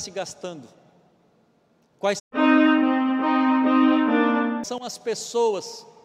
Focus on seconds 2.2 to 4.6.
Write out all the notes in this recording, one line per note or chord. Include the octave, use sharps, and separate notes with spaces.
C4 D#4
C4
C4 D#4
C4 D#4
A#3 D4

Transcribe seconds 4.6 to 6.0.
são as pessoas